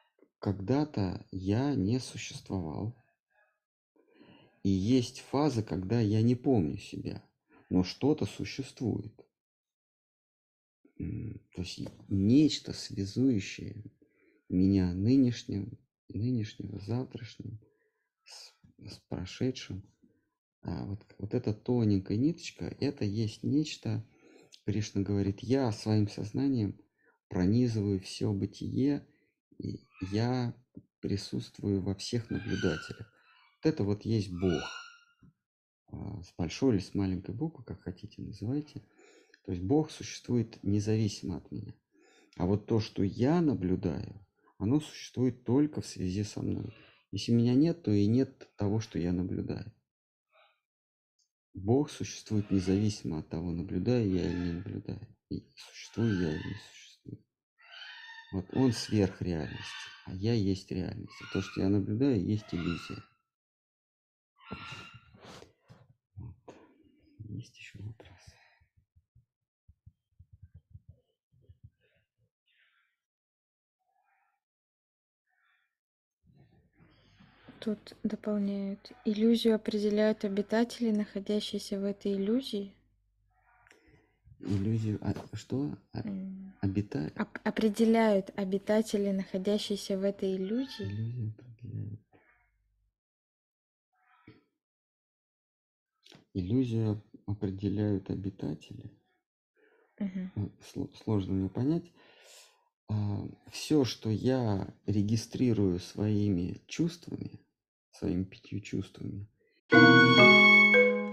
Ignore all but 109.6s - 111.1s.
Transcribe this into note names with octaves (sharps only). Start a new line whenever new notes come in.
E1 C3 D#4 E4 A#4 F5 C#6 F#6
G#3 F#4 D#5 C#7
B4